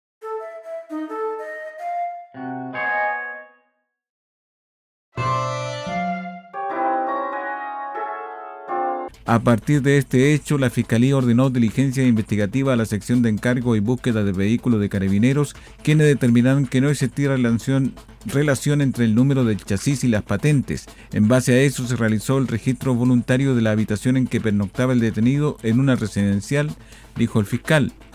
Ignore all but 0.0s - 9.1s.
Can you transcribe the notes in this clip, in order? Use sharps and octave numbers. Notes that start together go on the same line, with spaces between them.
A4
E5
E5
D#4
A4
D#5
F5
C3 F#4
B3 C5 C#5 D#5 G#5
B2 D4 C5 D5 E5
F#3 F5
G4 C#5
C4 D#4 E4 B4
C#4 A#5
C#5 D#5 F#5 G#5
G#4 A4 E5
C4 D4 F4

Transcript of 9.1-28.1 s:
A partir de este hecho, la Fiscalía ordenó diligencia investigativa a la sección de encargo y búsqueda de vehículos de carabineros, quienes determinaron que no existía relación, relación entre el número del chasis y las patentes. En base a eso se realizó el registro voluntario de la habitación en que pernoctaba el detenido en una residencial, dijo el fiscal.